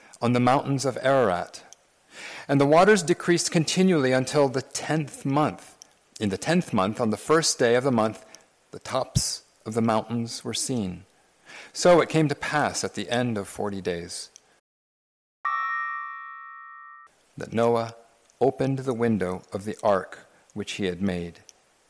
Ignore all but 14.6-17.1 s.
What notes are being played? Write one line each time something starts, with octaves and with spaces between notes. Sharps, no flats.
C#6 D6 E6 A#6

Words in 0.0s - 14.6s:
on the mountains of Ararat. And the waters decreased continually until the tenth month. In the tenth month, on the first day of the month, the tops of the mountains were seen. So it came to pass at the end of forty days